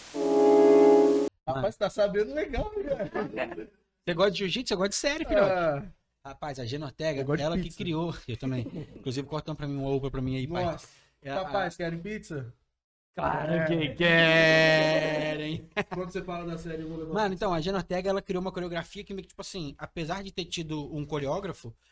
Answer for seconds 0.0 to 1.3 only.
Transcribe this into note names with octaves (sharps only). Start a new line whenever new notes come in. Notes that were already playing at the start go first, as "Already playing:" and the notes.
F3 C#4 D4 E4 G#4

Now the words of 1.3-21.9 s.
Rapaz, tá sabendo legal, né? Você gosta de jiu-jitsu? Você gosta de série, filhote? Ah, Rapaz, a Jenna Ortega, ela que criou. Eu também. Inclusive, cortando pra mim um ovo pra mim aí, pai. nossa. É a- Rapaz, querem pizza? Claro que querem. Quando você fala da série, eu vou levar. Mano, então, a Jenna Ortega, ela criou uma coreografia que, meio que, tipo assim, apesar de ter tido um coreógrafo,